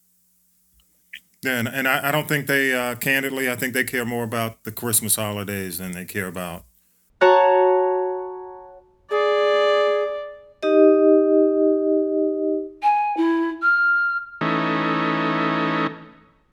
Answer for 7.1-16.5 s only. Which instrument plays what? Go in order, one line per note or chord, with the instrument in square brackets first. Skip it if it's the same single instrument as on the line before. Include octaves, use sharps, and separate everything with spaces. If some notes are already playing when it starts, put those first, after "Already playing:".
[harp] F#4 C#5 A5 A#5 F#6
[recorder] G#4 [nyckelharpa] D5
[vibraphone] D#4 G4 D#5
[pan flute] G#5
E4
F6
[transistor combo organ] E3 A3 C#4 D#4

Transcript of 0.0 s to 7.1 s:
Yeah, and, and I, I, don't think they, uh, candidly, I think they care more about the Christmas holidays than they care about